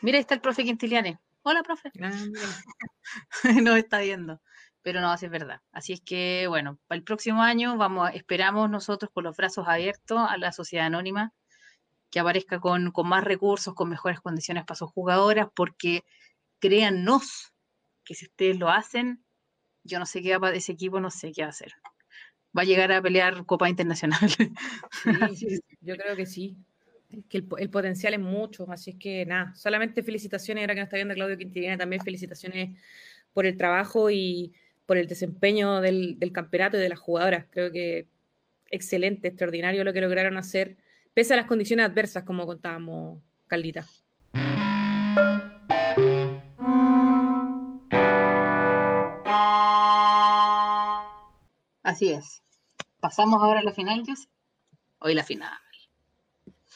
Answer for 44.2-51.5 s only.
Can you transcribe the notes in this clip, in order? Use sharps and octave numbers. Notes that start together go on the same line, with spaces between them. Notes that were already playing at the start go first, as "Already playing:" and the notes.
C3 D4
G#3 B5
D5 F6
A#4 E5 G5
C#3 G4
B3 C4
G2 B2 E3 G3 B3
G#3 C6